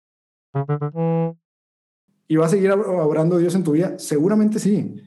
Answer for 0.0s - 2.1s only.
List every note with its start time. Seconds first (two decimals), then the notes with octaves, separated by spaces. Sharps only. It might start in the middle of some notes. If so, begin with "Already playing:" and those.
0.55 C#3
0.69 D3
0.81 D3
0.94 E3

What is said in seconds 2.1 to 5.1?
¿Y va a seguir obrando Dios en tu vida? Seguramente sí.